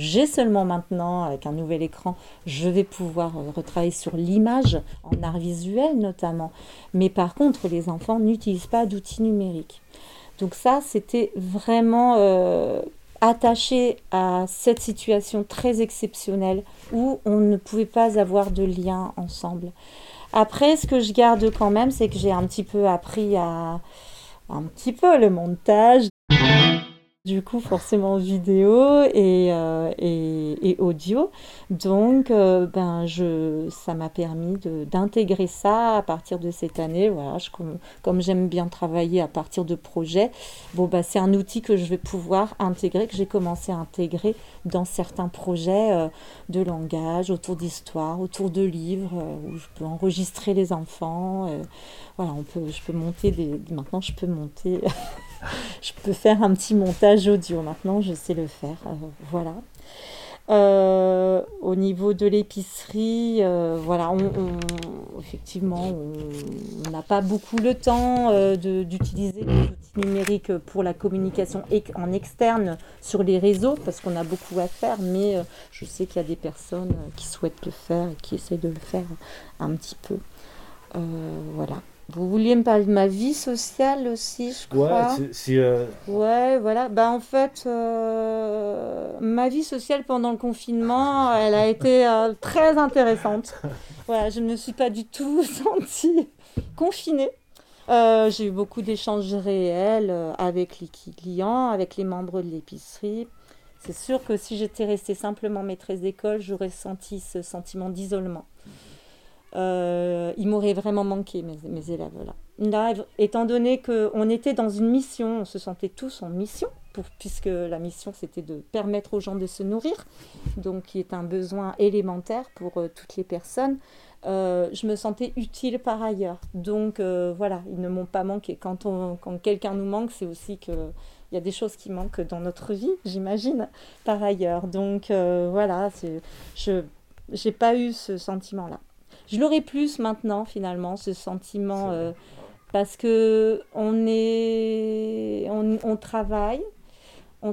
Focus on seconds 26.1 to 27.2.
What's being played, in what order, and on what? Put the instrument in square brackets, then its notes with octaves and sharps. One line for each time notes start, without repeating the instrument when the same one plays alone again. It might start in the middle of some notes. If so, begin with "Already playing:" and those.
[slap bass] D3 [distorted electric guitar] B3
[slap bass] C3 [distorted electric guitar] A3
[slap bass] D3
[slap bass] E3 [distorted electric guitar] B3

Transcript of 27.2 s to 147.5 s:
du coup, forcément vidéo et, euh, et, et, audio. Donc, euh, ben, je, ça m'a permis d'intégrer ça à partir de cette année. Voilà, je, comme, j'aime bien travailler à partir de projets, bon, ben, c'est un outil que je vais pouvoir intégrer, que j'ai commencé à intégrer dans certains projets euh, de langage, autour d'histoire, autour de livres, où je peux enregistrer les enfants. voilà, on peut, je peux monter des. Maintenant, je peux monter. je peux faire un petit montage audio maintenant, je sais le faire. Euh, voilà. Euh, au niveau de l'épicerie, euh, voilà, on, effectivement, on n'a pas beaucoup le temps d'utiliser les outils numériques pour la communication en externe sur les réseaux parce qu'on a beaucoup à faire, mais je sais qu'il y a des personnes qui souhaitent le faire et qui essaient de le faire un petit peu. voilà. Vous vouliez me parler de ma vie sociale aussi, je crois. Ouais, euh, ouais voilà. Bah, en fait, euh, ma vie sociale pendant le confinement, elle a été euh, très intéressante. voilà, je ne me suis pas du tout sentie confinée. J'ai eu beaucoup d'échanges réels avec les clients, avec les membres de l'épicerie. C'est sûr que si j'étais restée simplement maîtresse d'école, j'aurais senti ce sentiment d'isolement. Euh, il m'aurait vraiment manqué, mes, mes élèves là. Là, étant donné qu'on était dans une mission, on se sentait tous en mission, puisque la mission c'était de permettre aux gens de se nourrir, donc qui est un besoin élémentaire pour euh, toutes les personnes. Euh, je me sentais utile par ailleurs. Donc voilà, ils ne m'ont pas manqué. Quand, quand quelqu'un nous manque, c'est aussi que il y a des choses qui manquent dans notre vie, j'imagine, par ailleurs. Donc voilà, je n'ai pas eu ce sentiment-là. Je l'aurais plus maintenant, finalement, ce sentiment, euh, parce que on est, on, travaille, on